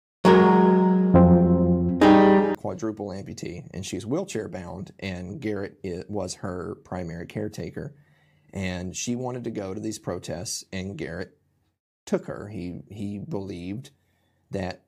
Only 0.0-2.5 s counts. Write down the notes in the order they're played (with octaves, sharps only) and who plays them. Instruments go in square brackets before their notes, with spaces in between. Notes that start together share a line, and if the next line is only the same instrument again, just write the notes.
[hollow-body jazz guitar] F#3 G#3 A#4
[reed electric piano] F2 F3 C4
[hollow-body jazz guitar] G3 D#4 [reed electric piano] G#4